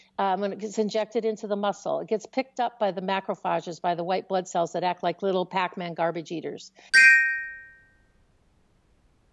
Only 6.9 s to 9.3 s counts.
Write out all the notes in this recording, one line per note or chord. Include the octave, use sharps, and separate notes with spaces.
G6 A#6 C7 D7 D#7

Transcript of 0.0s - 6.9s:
um, when it gets injected into the muscle, it gets picked up by the macrophages, by the white blood cells that act like little Pac-Man garbage eaters.